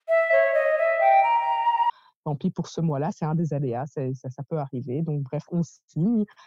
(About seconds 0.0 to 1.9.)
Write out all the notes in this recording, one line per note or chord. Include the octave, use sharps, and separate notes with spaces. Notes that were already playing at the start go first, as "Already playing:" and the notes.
E5
C#5
D#5
E5
G5
A#5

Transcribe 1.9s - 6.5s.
tant pis pour ce mois-là, c'est un des aléas, ça, ça, peut arriver. Donc bref, on signe